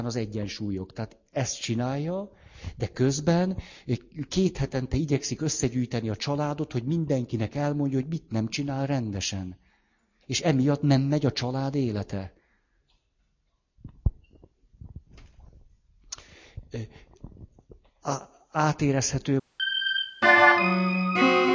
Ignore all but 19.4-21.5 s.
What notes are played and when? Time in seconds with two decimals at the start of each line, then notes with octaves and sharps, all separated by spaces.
19.60 G6
20.22 F4 D5 F#5 A5
20.58 F#3 D#6
21.16 C4 F#4